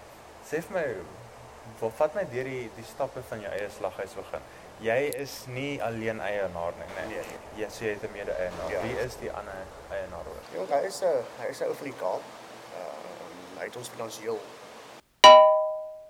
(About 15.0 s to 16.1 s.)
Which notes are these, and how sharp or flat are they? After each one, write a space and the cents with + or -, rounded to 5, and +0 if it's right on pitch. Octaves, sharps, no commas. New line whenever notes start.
D#5 +0 G5 +0 B5 +15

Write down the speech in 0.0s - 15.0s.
Sê vir my wat vat my deur die die stappe van jou eie slaghuis begin? Jy is nie alleen eienaar nie, né? Nee, nee. Jy sê jy het 'n mede-eienaar. Ja. Wie is die ander eienaar oor? Jong, hy is 'n hy is 'n ou van die Kaap. Ehm hy het ons finansiëel